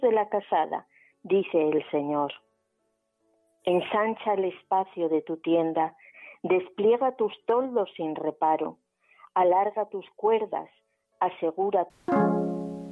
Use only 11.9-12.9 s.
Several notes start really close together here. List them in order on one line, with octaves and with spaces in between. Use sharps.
F4 C#4 G#3 F3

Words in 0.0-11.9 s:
de la casada, dice el Señor. Ensancha el espacio de tu tienda, despliega tus toldos sin reparo, alarga tus cuerdas, asegura